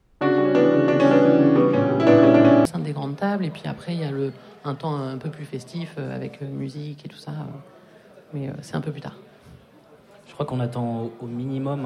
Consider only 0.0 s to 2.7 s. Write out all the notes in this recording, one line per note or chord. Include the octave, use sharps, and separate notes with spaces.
C#3 D4 F#4
G3
C#4
E3 B3 D4
C#3
C#3 D4
C#4
G3
B3 D4
E3
C#3
G3 B3
A#2 C#4
G3
E4
A#2 B3 D4
G3 C#4
D4
A#2 C#4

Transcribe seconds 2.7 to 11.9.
sein des grandes tables. Et puis après, il y a un temps un peu plus festif euh, avec musique et tout ça. Mais c'est un peu plus tard. Crois qu'on attend au minimum,